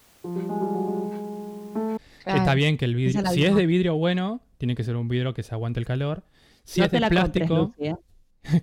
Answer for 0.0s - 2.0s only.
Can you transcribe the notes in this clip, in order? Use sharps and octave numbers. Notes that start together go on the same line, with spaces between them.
F3
G3
G#3
G3
F#3
G#3
A3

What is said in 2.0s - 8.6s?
Claro. Está bien que el vidrio, si es de vidrio bueno, tiene que ser un vidrio que se aguante el calor. Si no es de la compres, plástico, Lucy.